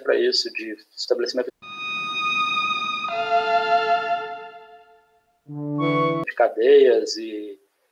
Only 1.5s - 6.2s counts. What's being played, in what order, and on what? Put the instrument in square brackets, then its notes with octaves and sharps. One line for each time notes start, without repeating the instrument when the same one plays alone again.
[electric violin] D#6
A4 F5
[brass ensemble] D3
[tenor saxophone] E3 [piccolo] C#6